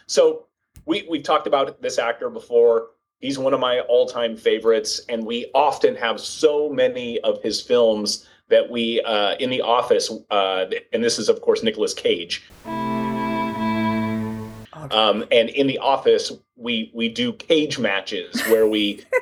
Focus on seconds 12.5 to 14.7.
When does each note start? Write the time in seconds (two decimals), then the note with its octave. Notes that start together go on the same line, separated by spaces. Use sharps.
12.66 C3 A3 E4
13.12 E4
13.56 A2 A3 E4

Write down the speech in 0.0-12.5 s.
So we we've talked about this actor before. He's one of my all-time favorites, and we often have so many of his films that we uh, in the office, uh, and this is of course Nicolas Cage.